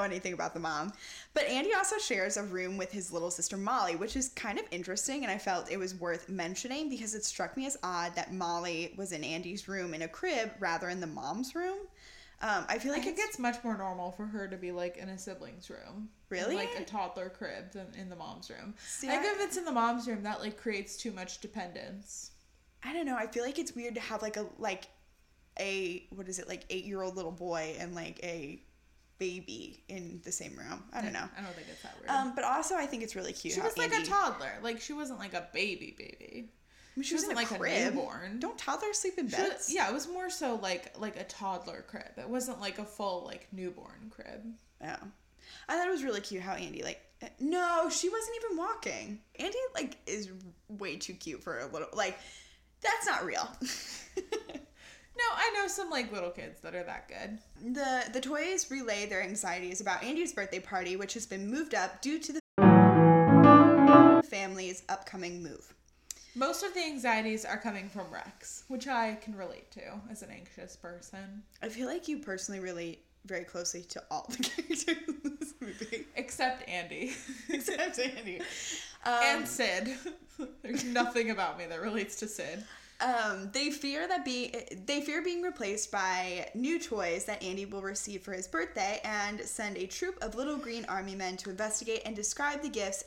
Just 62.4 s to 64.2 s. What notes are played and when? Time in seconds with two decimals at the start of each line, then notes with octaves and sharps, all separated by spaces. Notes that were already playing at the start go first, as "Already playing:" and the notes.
62.58 G3
62.62 A2 E3 F#3
62.95 E3
63.27 A2 E3 C#4
63.37 E4
63.44 D4
63.60 E4
63.77 C#4
63.87 D4
63.93 B2 E4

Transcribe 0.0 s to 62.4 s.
anything about the mom. But Andy also shares a room with his little sister Molly, which is kind of interesting and I felt it was worth mentioning because it struck me as odd that Molly was in Andy's room in a crib rather in the mom's room. Um, I feel like it's it's much more normal for her to be like in a sibling's room. Really? Like a toddler crib than in the mom's room. See, I think if it's in the mom's room, that like creates too much dependence. I don't know. I feel like it's weird to have like a like a what is it like eight year old little boy and like a baby in the same room. I don't know. I don't think it's that weird. Um, but also I think it's really cute. she was like a toddler. Like she wasn't like a baby baby. I mean, she wasn't in like a crib. newborn. Don't toddlers sleep in beds? was- yeah, it was more so like like a toddler crib. It wasn't like a full like newborn crib. Oh. I thought it was really cute how Andy like no, she wasn't even walking. Andy like is way too cute for a little like that's not real. No, I know some like little kids that are that good. the the toys relay their anxieties about Andy's birthday party, which has been moved up due to the